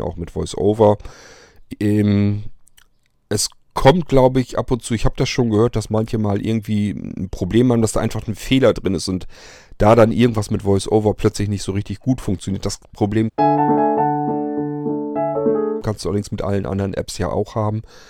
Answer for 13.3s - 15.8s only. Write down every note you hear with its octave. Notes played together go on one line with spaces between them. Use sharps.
D3 E5 G#5
F#5 A5
A3 D4
E5 G#5
D3 F#5 A5
A3 D4
D3
A3 D4
D3 E5 G#5
A4 C#5
A3 D4
G#4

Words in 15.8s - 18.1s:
kannst du allerdings mit allen anderen Apps ja auch haben.